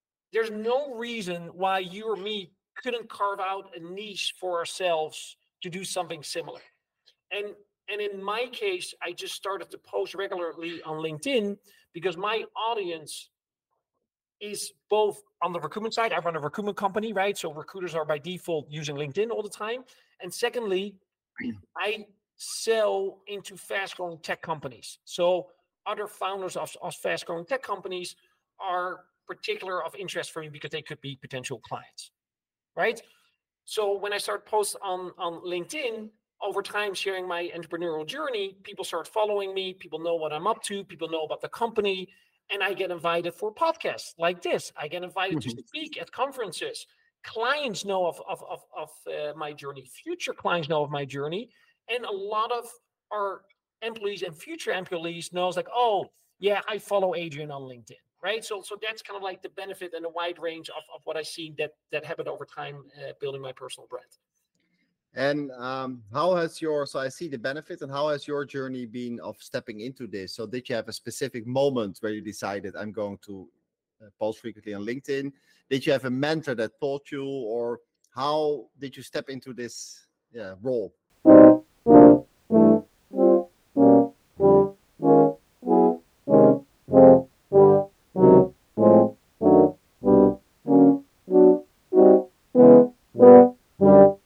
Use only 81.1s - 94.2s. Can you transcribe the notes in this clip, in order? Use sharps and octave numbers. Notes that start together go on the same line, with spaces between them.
B2 G3 C4 D#4
D2 C3 F3 A#3 D4
G2 E3 A3
G3 C4 F4
B2 G3 A#3 C#4
F2 D3 G3
D#3 G#3 C#4 F4 A#4
F#3 B3 E4 G#4
C3 D#3 G#3 C#4
F2 C3 F3 G#3 C4
G2 D3 G3
C#2 C3 D#3 F#3
A2 F3 G#3 C4
F#2 D#3 F#3 A3 D4
C2 B2 G3 B3 D4
D3 F#3 A#3 C#4
F#3 B3 D4 F#4
G3 C4 D#4 F#4
C#3 E3 G#3 B3
A#2 G3 B3
F#2 D3 G3